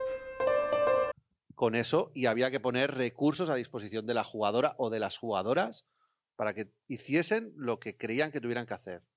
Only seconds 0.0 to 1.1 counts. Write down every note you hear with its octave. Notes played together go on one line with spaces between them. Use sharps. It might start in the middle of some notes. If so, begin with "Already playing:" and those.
Already playing: C5
C5
D5
D5
C5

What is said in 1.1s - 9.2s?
con eso y había que poner recursos a disposición de la jugadora o de las jugadoras para que hiciesen lo que creían que tuvieran que hacer.